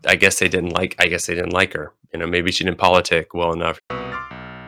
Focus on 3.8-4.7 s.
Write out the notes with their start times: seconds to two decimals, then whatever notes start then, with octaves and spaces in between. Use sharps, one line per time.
3.90 C2 B2 B4 C#6 D#6 E6
4.12 C6 D6 F6 A6
4.31 B1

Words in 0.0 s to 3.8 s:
I guess they didn't like I guess they didn't like her. You know, maybe she didn't politic well enough.